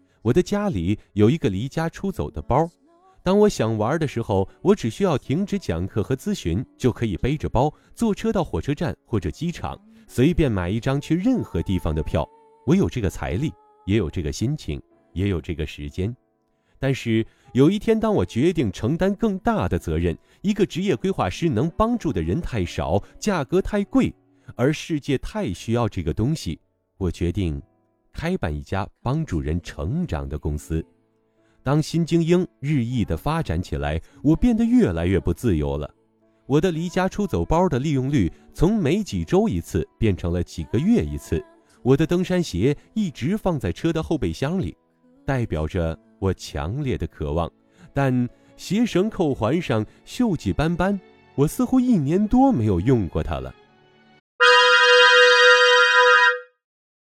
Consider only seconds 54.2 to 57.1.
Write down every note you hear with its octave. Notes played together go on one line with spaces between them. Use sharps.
B4 D#6 F6 G6 G#6 A#6